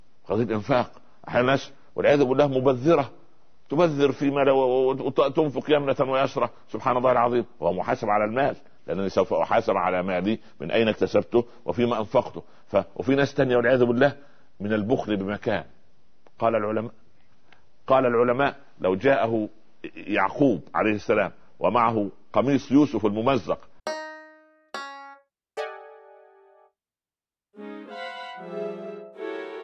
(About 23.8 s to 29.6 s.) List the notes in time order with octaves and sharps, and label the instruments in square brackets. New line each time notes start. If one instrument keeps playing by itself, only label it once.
[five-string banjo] D#4
C#4
[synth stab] G4 A4 D5 D#5 F#5 G#5
[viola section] G#3 C#4 D#4
C5 F5 F#5 B5
F3 G3 G#4 E5
E4 F#4 G4 A4 A#4 C#5